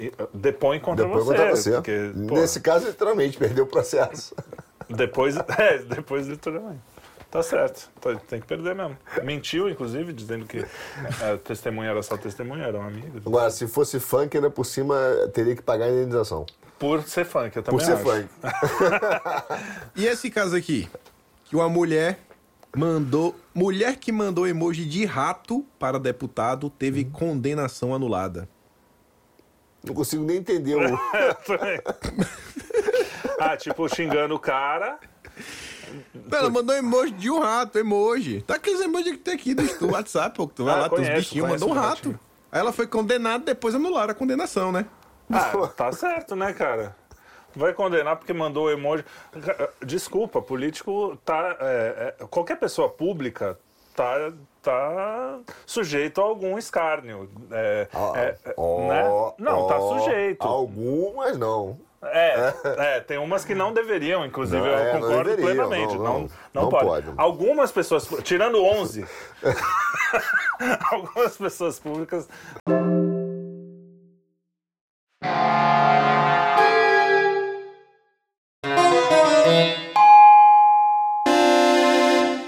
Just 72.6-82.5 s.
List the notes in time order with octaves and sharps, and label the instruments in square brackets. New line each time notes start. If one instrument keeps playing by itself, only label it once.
[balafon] F3 D#4 G4 C5 E5
[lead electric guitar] D2 [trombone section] C#3 F3 [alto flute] F#5
[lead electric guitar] G4 [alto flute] A4 [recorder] G#5
[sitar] C#3
F4
B3
D#4
D4
E3
[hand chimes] G#5 C6
[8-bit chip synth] C4 D4 F4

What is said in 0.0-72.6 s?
Depõe contra Depois você. contra você. Porque, pô, Nesse caso, literalmente, perdeu o processo. depois, é, depois literalmente. Tá certo, tá- tem que perder mesmo. Mentiu, inclusive, dizendo que a testemunha era só testemunha, eram amigos. Agora, se fosse funk, ainda por cima, teria que pagar a indenização. Por ser funk, eu também Por ser acho. funk. E esse caso aqui? Que uma mulher mandou. Mulher que mandou emoji de rato para deputado teve condenação anulada. Não consigo nem entender o. ah, tipo, xingando o cara. Ela mandou emoji de um rato, emoji. Tá aqueles emojis que tem aqui do WhatsApp, pô, que tu vai Ah, lá, tem uns conheço, bichinhos, conheço mandou um rato. Aí ela foi condenada, depois anularam a condenação, né? Ah, tá certo, né, cara? Vai condenar porque mandou o emoji. Desculpa, político tá. é, é, qualquer pessoa pública tá, tá sujeito a algum escárnio. É, Ó, é, ó, né? Não, tá ó, sujeito. Algumas não. É, é, tem umas que não deveriam, inclusive Não, eu é, não concordo deveriam, plenamente. não, Não, não, não, não pode. pode. Algumas pessoas, tirando 11, algumas pessoas públicas